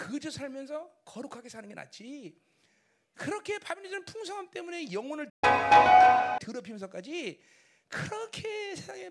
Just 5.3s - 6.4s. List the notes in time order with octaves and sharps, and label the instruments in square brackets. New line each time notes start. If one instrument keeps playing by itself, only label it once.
[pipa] C#3 G#3 B3 [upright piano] G#5
[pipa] C#3 G#3 B3 [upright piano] G#5
[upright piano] F#5
[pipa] C#3 G#3 B3